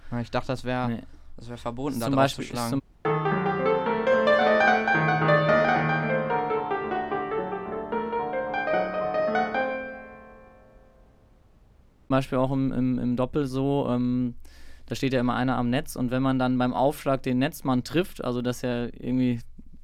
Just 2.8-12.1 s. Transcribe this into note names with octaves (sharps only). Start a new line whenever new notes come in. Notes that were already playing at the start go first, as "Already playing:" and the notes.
D#3 A4
G4
F#2
G4
C4
A4
A3 A#4
C5
A3
D5
A3 F#5
D#5
G5
A3 F#5
G5
D#3
F#5
D#3
D5
D#2 D#5
G5
F#5
D#3
G5
A3
C5
D3 A#4
A4
D3
G4
D2
F#4
D3 G4
A4
F#3
G4
D2
A4
A3 A#4
A#4
D3
C5
D3
G5
D#5
F#3 F#5
D#5
D3
D#5
A3
F#5
C4 G5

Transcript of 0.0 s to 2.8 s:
ich dachte, das wäre Nee. das wär verboten, ist da zum drauf Beispiel, zu ist zum schlagen.